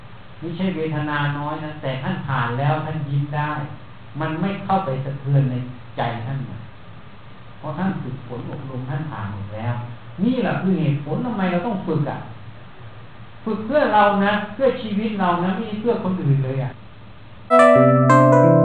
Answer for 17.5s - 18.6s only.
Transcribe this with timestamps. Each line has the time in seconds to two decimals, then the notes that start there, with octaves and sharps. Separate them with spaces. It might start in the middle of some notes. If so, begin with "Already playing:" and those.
Already playing: B3 E5
17.59 D5
17.76 C3
18.10 D4 C5
18.32 B4
18.44 E3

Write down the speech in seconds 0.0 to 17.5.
ไม่ใช่เวทนาน้อยนะแต่ท่านผ่านแล้วท่านยิ้มได้มันไม่เข้าไปสะเทือนในใจท่านนะเพราะท่านฝึกฝนอบรมท่านผ่านหมดแล้วนี่แหละคือเหตุผลทำไมเราต้องฝึกอะฝึกเพื่อเรานะ เพื่อชีวิตเรานะไม่ใช่เพื่อคนอื่นเลยอะ